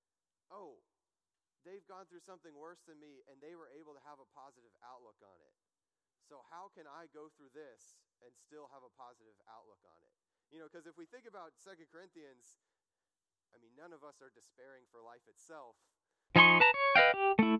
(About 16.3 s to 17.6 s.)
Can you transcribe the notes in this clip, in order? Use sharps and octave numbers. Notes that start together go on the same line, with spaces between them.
F3 D#4 G#5 C6 C#6
B4 A5 A#5
C#5
B4 D#5 F5 G5
G4
A3 E4